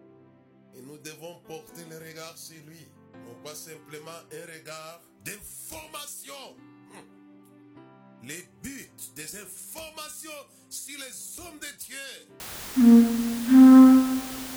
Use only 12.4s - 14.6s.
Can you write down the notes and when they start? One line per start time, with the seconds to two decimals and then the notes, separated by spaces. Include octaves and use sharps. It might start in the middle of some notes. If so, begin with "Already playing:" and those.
12.76 C4
12.81 A#3
13.48 C4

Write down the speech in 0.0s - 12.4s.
Et nous devons porter le regard sur lui, non pas simplement un regard d'information. Les buts des informations sur les hommes de Dieu.